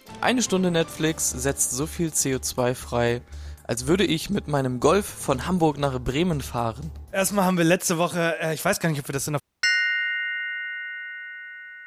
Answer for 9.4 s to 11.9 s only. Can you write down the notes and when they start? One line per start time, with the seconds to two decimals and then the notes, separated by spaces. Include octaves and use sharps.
9.63 F#6 A#6 C7 F7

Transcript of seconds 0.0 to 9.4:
Eine Stunde Netflix setzt so viel CO2 frei, als würde ich mit meinem Golf von Hamburg nach Bremen fahren. Erstmal haben wir letzte Woche, äh, ich weiß gar nicht, ob wir das in der